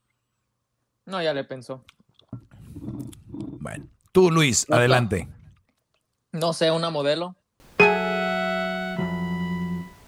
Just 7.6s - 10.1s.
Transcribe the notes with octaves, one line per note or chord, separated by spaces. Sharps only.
F#3 G#4 A4 E5 F#5 G#5 D#7
F2 F3 F#3 B5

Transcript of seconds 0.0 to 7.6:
No, ya le pensó. Bueno, tú, Luis, adelante. No sé, una modelo.